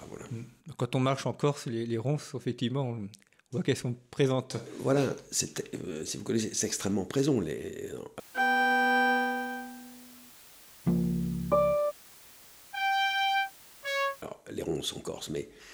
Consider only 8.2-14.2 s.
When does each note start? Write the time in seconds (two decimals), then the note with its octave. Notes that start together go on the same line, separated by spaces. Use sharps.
8.36 B3 G5
10.86 C#2 F3 A#3
11.52 D5
12.75 G5
13.84 C#5